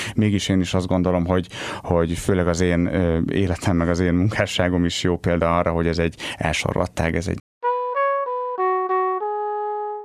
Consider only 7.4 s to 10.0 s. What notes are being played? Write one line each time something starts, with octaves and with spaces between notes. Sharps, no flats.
B4
C#5
B4
F#4
F#4
G#4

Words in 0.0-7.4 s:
Mégis én is azt gondolom, hogy, hogy főleg az én életem, meg az én munkásságom is jó példa arra, hogy ez egy elsorvattág, ez egy